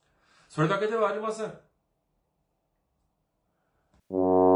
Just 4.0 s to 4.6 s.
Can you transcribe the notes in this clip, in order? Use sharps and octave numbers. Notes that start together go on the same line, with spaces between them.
F#2